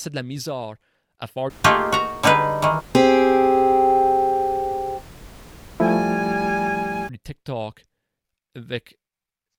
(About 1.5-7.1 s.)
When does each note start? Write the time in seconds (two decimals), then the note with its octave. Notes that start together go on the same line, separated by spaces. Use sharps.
1.64 A3 A#3 D#4 F4 G4 G#4
1.92 F#4 A#5
2.23 D3 G3 D#4 G#4 B4
2.62 D#3 E3
2.95 C4 G4 G#4
5.80 F3 G3 A3 E4 G#5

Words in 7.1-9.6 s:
du TikTok avec.